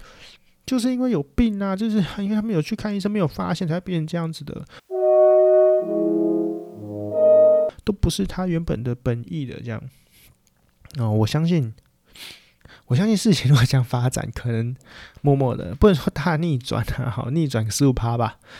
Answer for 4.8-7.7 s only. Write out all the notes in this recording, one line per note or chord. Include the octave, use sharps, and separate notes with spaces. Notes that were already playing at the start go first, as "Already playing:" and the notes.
F#4 D#5
F3 G#3 E4
G#2
A3 C4 G#4 A#4 D#5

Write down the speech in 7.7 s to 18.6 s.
都不是他原本的本意的这样。哦，我相信，我相信事情如果这样发展，可能默默的不能说大逆转啊，好逆转个十五趴吧，